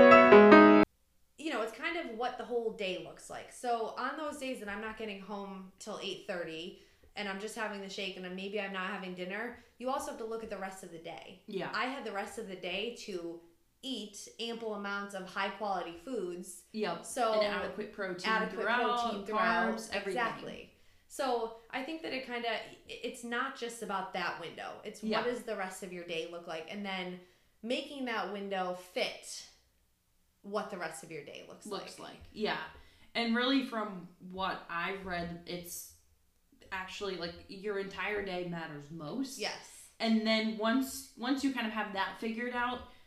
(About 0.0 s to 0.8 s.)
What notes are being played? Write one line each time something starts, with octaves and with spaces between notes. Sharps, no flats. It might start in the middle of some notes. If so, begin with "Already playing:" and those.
Already playing: B3 F#4 C#5 E5
E5
G#3
D#4